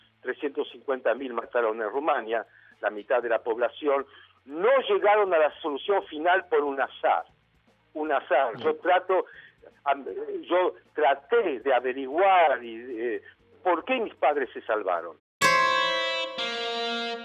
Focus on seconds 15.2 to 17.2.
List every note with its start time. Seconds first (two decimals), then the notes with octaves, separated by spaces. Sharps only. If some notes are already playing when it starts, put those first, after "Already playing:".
15.42 E4 C5 C#5
16.38 A#3